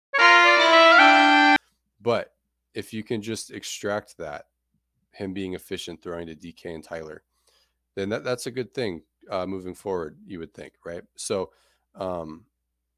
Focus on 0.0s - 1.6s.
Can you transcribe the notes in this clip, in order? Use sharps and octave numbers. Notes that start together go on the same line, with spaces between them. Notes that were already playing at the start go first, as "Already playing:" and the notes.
C#5
F4 A#4
D5
E4
E5
F5
D4 G5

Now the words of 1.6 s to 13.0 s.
But if you can just extract that, him being efficient throwing to DK and Tyler, then that, that's a good thing uh, moving forward, you would think, right? So, um,